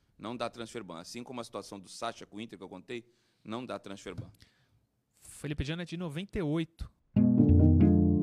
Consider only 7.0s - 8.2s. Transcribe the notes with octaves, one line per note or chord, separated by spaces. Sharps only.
B2 G#3
A#2 D3
F2
B2 D#3
D3 F3 G#3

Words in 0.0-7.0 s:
Não dá transfer ban. Assim como a situação do Sacha com o Inter que eu contei, não dá transfer ban. Felipe Jana é de 98.